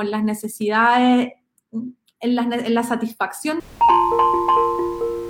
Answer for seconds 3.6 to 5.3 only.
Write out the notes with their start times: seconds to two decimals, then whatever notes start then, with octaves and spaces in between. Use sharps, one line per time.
3.81 A#5
3.89 F4 A5 C6
4.12 A#4
4.19 A5 C6
4.34 F4
4.48 A5 C6
4.57 A#4
4.79 F4
5.01 A#4